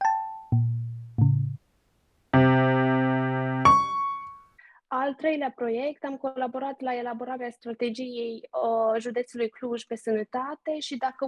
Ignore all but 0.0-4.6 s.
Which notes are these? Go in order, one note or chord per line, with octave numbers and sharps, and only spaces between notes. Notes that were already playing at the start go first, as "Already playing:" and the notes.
G5 A5
A#2
A2 C#3
C3
C#6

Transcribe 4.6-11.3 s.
Al treilea proiect, am colaborat la elaborarea strategiei uh, județului Cluj pe sănătate și dacă